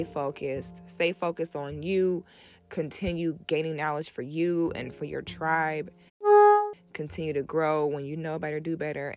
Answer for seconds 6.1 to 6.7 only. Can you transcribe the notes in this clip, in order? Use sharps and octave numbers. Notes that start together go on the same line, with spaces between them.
G#4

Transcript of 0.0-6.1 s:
focused, stay focused on you, continue gaining knowledge for you and for your tribe